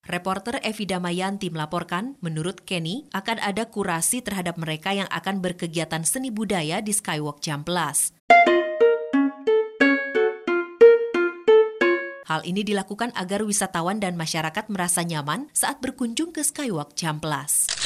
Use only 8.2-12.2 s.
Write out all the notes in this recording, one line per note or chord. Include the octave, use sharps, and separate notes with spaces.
F5
F4 D#5
A#4
C#4
A4
C#4 C#5
F#4 A4
F4
A#4
F4
A4
F4 C#5